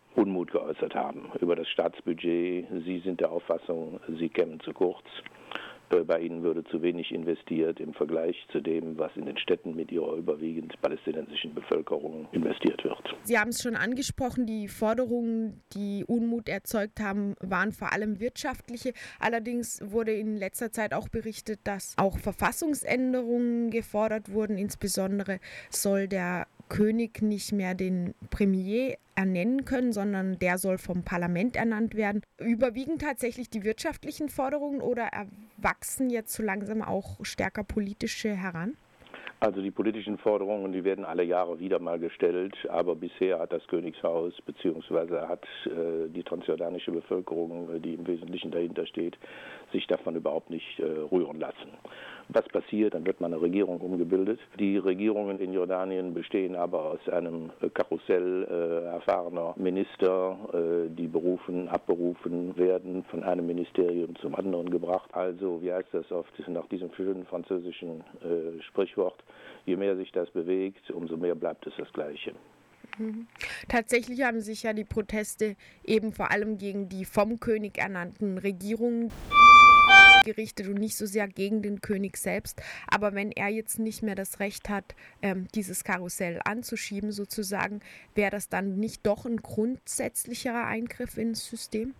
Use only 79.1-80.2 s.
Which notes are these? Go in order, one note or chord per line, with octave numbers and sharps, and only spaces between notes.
D6
G5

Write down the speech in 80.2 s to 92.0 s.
gerichtet und nicht so sehr gegen den König selbst. Aber wenn er jetzt nicht mehr das Recht hat, ähm, dieses Karussell anzuschieben, sozusagen, wäre das dann nicht doch ein grundsätzlicherer Eingriff ins System?